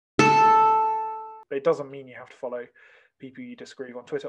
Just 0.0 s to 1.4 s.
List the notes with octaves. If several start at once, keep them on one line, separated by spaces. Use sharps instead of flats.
A4